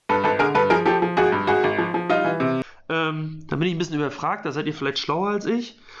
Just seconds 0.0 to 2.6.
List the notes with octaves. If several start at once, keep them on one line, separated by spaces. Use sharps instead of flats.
G2 A4 B4
G#1 A4 B4
D3 G#4 A#4
G2 A4 B4
F3 G#4 A#4
F3 G4 A4
F3
G#1 F#4 G#4
G2
G#1 F#4 G#4
G#1
F3
F3
G3 D#4 F4
E3
C3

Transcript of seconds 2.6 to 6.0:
Ähm, da bin ich ein bisschen überfragt, da seid ihr vielleicht schlauer als ich.